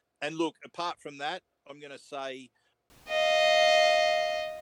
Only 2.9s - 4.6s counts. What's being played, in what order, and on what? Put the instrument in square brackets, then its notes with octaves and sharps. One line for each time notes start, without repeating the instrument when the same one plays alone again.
[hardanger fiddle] D#5 F5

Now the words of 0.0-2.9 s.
and look, apart from that, I'm going to say